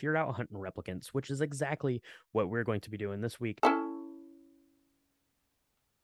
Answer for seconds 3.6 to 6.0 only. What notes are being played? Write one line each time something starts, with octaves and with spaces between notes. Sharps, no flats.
C#4 E4 A4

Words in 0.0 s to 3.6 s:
you're out hunting replicants, which is exactly what we're going to be doing this week